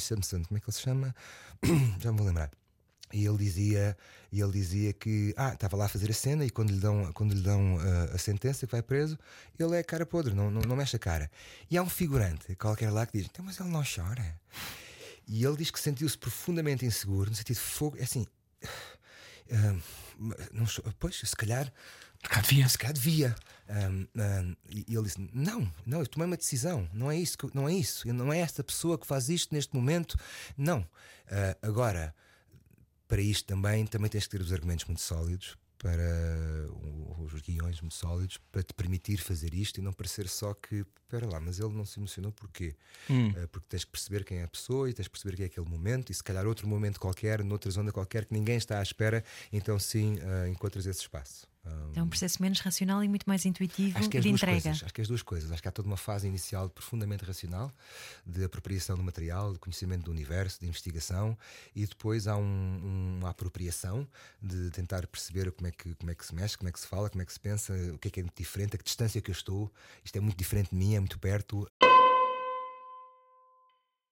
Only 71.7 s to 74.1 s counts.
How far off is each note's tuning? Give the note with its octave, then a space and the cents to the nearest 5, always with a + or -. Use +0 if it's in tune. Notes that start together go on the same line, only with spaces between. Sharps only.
C5 -40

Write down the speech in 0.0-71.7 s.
Simpson. Como é que ele se chama? Já me vou lembrar. E ele dizia, e ele dizia que ah, estava lá a fazer a cena e quando lhe dão, quando lhe dão ah, a sentença que vai preso, ele é cara podre, não, não, não mexe a cara. E há um figurante qualquer lá que diz: "Então, mas ele não chora. E ele diz que sentiu-se profundamente inseguro, no sentido de fogo, é assim. ah, não, cho- pois, se calhar. Cá devia. Se calhar devia. Ahm, ahm, e ele disse: Não, não, eu tomei uma decisão. Não é isso, não é isso. Não é esta pessoa que faz isto neste momento. Não. Ah, agora, para isto também, também tens que ter os argumentos muito sólidos para os guiões muito sólidos para te permitir fazer isto e não parecer só que espera lá, mas ele não se emocionou porquê? Eh, porque tens que perceber quem é a pessoa e tens que perceber que é aquele momento e se calhar outro momento qualquer, noutra zona qualquer que ninguém está à espera, então sim eh, encontras esse espaço. É um processo menos racional e muito mais intuitivo Acho que é de entrega. coisas. Acho que é as duas coisas. Acho que há toda uma fase inicial profundamente racional de apropriação do material, de conhecimento do universo, de investigação, e depois há um- uma apropriação de tentar perceber como é, que, como é que se mexe, como é que se fala, como é que se pensa, o que é que é muito diferente, a que distância que eu estou. Isto é muito diferente de mim, é muito perto.